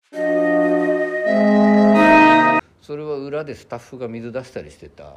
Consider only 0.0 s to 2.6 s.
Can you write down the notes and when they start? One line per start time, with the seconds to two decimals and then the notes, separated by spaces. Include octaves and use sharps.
0.14 F3 D4 F#4 D#5
1.26 G#3 C4 E5
1.94 C3 D#3 A#3 D#4 A#5 D#6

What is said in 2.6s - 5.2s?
それは裏でスタッフが水出したりしてた。